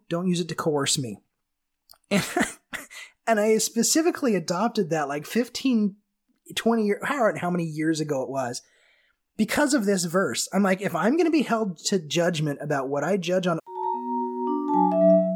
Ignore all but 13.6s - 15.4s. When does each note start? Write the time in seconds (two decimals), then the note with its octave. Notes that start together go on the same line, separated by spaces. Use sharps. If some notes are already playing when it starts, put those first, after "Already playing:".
13.67 F#4 A#5
13.75 A5
13.83 A#5
13.94 B3
14.20 F#4
14.47 D4
14.68 A5
14.73 F#3 G#5
14.92 E5
15.01 F#3
15.10 E5